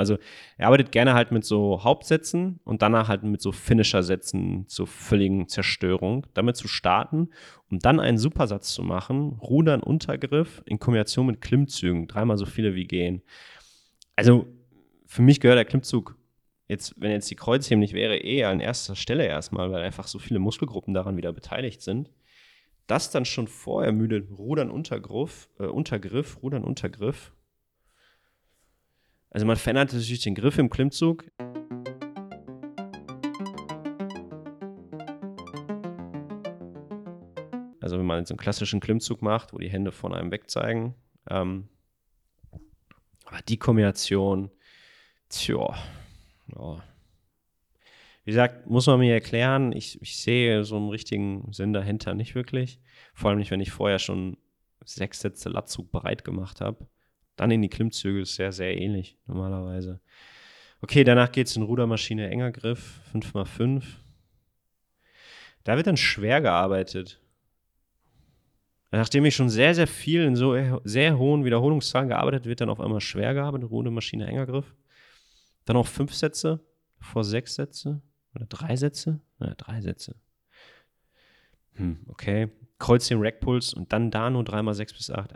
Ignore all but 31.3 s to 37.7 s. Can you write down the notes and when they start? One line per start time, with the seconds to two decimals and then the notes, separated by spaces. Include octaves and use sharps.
31.40 B2
31.55 D#4
31.71 B2
31.86 C3 C5
32.01 D4 D5
32.16 G3 G5
32.31 D2 F5
32.48 C3
32.63 D4
32.78 G3 F5
32.93 D2 G#5
33.08 C3 D6
33.23 D4 B5
33.34 C6
33.39 G3
33.46 B5
33.54 D2 C6
33.69 D#3 B5
33.85 D4
34.00 G3
34.10 B5
34.15 F2 G#5
34.31 D#3
34.46 D4
34.61 G3
34.77 F2
34.92 D#3
35.00 F5
35.07 D4 G5
35.22 G3
35.38 F2 C6
35.47 D6
35.53 D3 C6
35.69 G#3
35.84 F3
35.99 F2
36.14 D3
36.30 G#3
36.45 F3 D5
36.61 F2
36.75 D3
36.91 G#3
37.06 F3
37.22 F2
37.37 D#3 C5
37.53 B3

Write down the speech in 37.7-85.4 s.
Also wenn man jetzt einen klassischen Klimmzug macht, wo die Hände von einem weg zeigen. Ähm, aber die Kombination, tja, oh, wie gesagt, muss man mir erklären, ich, ich sehe so einen richtigen Sinn dahinter nicht wirklich. Vor allem nicht, wenn ich vorher schon sechs Sätze Latzug bereit gemacht habe. Dann in die Klimmzüge ist sehr, sehr ähnlich normalerweise. Okay, danach geht es in Rudermaschine enger Griff, 5x5. Da wird dann schwer gearbeitet. Nachdem ich schon sehr, sehr viel in so sehr hohen Wiederholungszahlen gearbeitet, wird dann auf einmal schwer gearbeitet, Rudermaschine enger Griff. Dann noch fünf Sätze vor sechs Sätze. Oder drei Sätze? Ja, drei Sätze. Hm, okay. Kreuzheben, Rackpuls und dann da nur dreimal sechs bis acht.